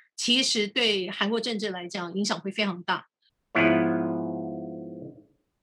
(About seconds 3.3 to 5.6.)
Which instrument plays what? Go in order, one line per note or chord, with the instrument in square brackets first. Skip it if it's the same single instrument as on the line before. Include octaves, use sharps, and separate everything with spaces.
[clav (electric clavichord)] G#2 F3 B3 E4 B4 C#5